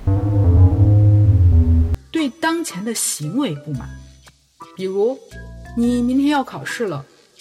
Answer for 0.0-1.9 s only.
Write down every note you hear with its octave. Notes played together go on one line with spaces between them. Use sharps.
G2
G#2
G2
F2
F#2
G#2
F2
E2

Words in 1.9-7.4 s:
对当前的行为不满，比如。你明天要考试了，